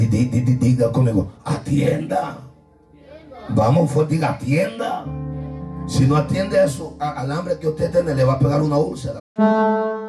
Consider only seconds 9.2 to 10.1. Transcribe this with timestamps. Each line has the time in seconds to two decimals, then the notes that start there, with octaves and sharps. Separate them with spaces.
9.38 G#3 A3